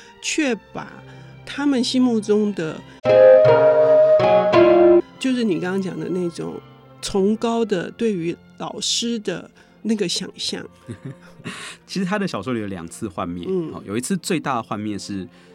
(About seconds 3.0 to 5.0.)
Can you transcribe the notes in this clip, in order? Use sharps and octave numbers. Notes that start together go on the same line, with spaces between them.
C4 G#4 D#5
C#3 A#4
F#3 G#4
G3 E4 F4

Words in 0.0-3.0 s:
却把他们心目中的，